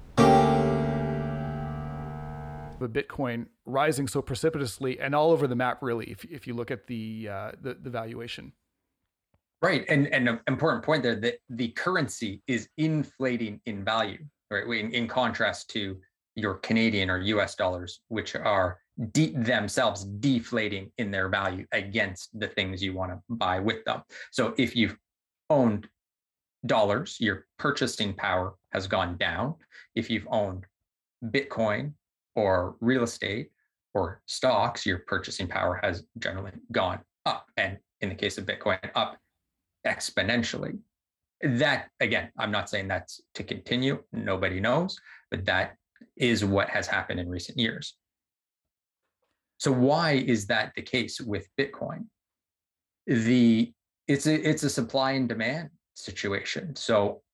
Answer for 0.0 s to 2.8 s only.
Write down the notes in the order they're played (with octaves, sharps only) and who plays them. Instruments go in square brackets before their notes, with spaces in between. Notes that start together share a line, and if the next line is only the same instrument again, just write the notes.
[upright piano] D2 [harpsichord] A#3 [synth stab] C#4 G4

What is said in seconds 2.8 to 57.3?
a Bitcoin rising so precipitously and all over the map, really, if, if you look at the, uh, the, the valuation? Right, and and an important point there that the currency is inflating in value, right? In, in contrast to your Canadian or U.S. dollars, which are de- themselves deflating in their value against the things you want to buy with them. So if you've owned dollars, your purchasing power has gone down. If you've owned Bitcoin or real estate or stocks, your purchasing power has generally gone up. And in the case of Bitcoin, up exponentially. That, again, I'm not saying that's to continue. Nobody knows, but that is what has happened in recent years. So why is that the case with Bitcoin? The it's a it's a supply and demand situation. So